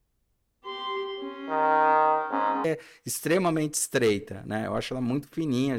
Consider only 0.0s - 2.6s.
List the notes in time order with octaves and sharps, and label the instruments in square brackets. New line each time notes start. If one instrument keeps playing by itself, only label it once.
[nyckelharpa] G4 C6
C#4
[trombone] D#3
[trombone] G#2 [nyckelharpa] C#4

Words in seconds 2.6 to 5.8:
é extremamente estreita, né? Eu acho ela muito fininha,